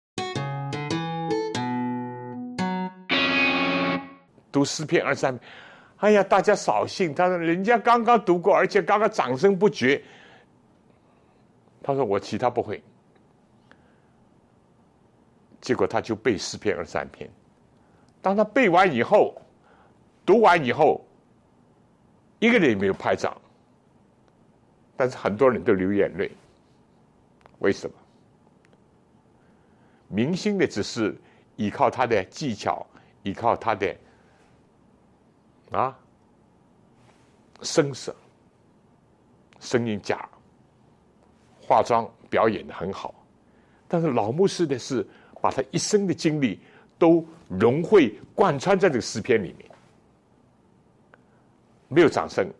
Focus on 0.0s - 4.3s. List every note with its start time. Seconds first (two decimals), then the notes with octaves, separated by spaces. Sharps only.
0.18 F#4
0.35 C#3
0.73 D3
0.90 E3
1.30 A4
1.55 B2
2.59 F#3
3.11 F2 C#4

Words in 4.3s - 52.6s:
读诗篇二三篇。哎呀，大家扫兴！他说人家刚刚读过，而且刚刚掌声不绝。他说我其他不会。结果他就背诗篇二三篇。当他背完以后，读完以后，一个人也没有拍掌，但是很多人都流眼泪。为什么？明星的只是。依靠他的技巧，依靠他的啊声色、声音假、化妆表演的很好，但是老牧师的是把他一生的经历都融会贯穿在这个诗篇里面，没有掌声，